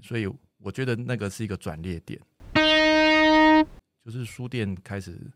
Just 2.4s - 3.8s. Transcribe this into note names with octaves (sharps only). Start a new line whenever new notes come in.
D#4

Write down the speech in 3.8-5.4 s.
就是书店开始